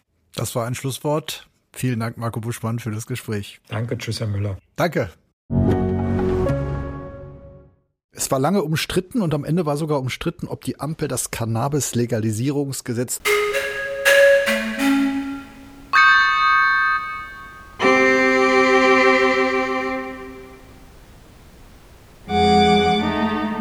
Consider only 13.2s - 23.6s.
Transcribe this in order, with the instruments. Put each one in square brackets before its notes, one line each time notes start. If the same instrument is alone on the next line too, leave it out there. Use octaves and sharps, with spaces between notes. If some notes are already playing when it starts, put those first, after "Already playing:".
[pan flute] G#4
C#5
C#5
A3
C#4
[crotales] C#6 D#6 G6 A6 C#7
[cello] C4 G4
[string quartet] F2 G#3 G#4 F#5 D6
A3 D#4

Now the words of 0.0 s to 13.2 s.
Das war ein Schlusswort. Vielen Dank, Marco Buschmann, für das Gespräch. Danke, tschüss, Herr Müller. Danke. Es war lange umstritten und am Ende war sogar umstritten, ob die Ampel das Cannabis-Legalisierungsgesetz